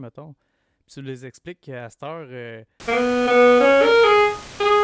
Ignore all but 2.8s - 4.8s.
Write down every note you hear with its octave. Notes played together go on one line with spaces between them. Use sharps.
A#3
B3
B3
C#4
A#4
G#4
G#4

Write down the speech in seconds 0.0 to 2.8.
mettons. Puis tu les expliques qu'à cette heure, euh,